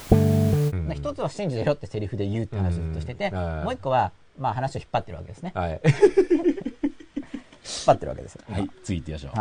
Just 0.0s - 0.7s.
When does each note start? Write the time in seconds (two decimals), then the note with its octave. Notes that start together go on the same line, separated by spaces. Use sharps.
0.11 G2 D3 A3
0.53 D3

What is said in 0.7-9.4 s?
うんで一つは信じてろってセリフで言うって話をずっとしてて、うんもう一個は、まあ話を引っ張ってるわけですね。はい。引っ張ってるわけですよ。はい、次行ってみましょう。